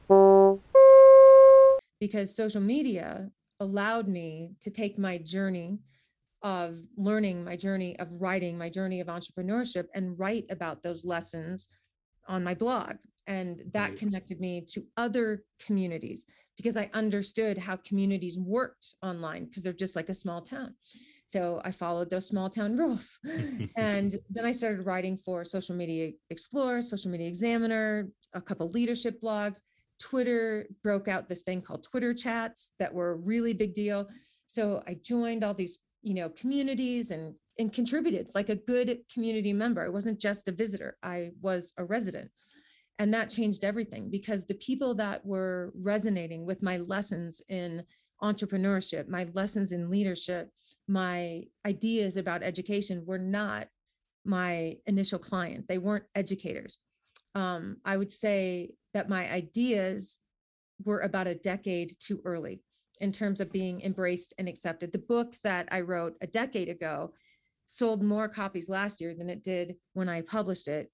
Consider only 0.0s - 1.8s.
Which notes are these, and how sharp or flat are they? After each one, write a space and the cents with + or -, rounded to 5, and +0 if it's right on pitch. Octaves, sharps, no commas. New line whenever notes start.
G3 -15
C5 +40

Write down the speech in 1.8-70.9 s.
because social media allowed me to take my journey of learning, my journey of writing, my journey of entrepreneurship, and write about those lessons on my blog. And that right. connected me to other communities because I understood how communities worked online because they're just like a small town. So I followed those small town rules. and then I started writing for Social Media Explorer, Social Media Examiner, a couple leadership blogs. Twitter broke out this thing called Twitter chats that were a really big deal. So I joined all these, you know, communities and and contributed like a good community member. I wasn't just a visitor. I was a resident. And that changed everything because the people that were resonating with my lessons in entrepreneurship, my lessons in leadership, my ideas about education were not my initial client. They weren't educators. Um, I would say that my ideas were about a decade too early in terms of being embraced and accepted. The book that I wrote a decade ago sold more copies last year than it did when I published it.